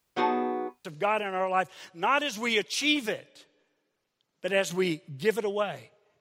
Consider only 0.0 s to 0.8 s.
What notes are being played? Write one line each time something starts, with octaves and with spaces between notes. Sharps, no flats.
F#3 B3 D#4 F#4 G#4 A5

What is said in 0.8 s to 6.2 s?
of God in our life, not as we achieve it, but as we give it away